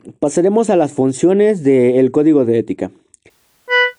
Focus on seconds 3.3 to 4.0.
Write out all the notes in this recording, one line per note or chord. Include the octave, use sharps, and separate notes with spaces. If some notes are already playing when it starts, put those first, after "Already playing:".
B4